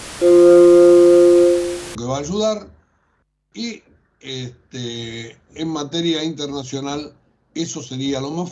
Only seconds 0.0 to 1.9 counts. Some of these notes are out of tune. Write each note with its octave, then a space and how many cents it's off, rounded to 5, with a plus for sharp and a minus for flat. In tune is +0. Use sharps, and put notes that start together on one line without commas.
F4 +0 C5 +0